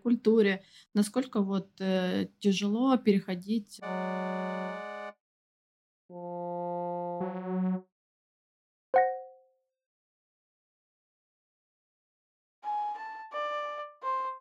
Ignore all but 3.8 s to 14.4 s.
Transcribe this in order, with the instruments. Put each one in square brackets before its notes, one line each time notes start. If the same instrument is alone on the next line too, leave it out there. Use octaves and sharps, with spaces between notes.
[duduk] F#3 [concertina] G#3 D5 F#5
[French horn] F3
[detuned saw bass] F#3
[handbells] C5 F#5 A#6
[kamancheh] G#5
A5
D5
C5